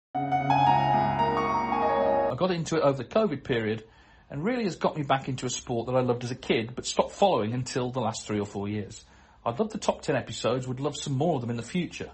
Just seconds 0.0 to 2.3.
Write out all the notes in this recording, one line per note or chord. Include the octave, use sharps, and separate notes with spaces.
C#3 F#5
F#5
C#3
G#5
C#2 A#5
C#2
A#3 A#5
C#6
A#3
A#5
A#3 G#5
D#5
C#5
C#2
D#5